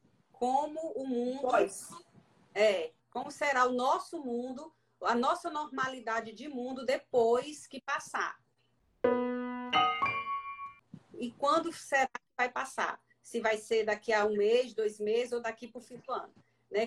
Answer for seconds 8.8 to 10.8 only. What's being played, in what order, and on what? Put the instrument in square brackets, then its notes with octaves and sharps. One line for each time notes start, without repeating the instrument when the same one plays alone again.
[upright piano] B3
F#5 G5 D#6 C7 F7 F#7
C#6 D7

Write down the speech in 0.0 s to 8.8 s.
Como o mundo. Pois. É, como será o nosso mundo, a nossa normalidade de mundo depois que passar.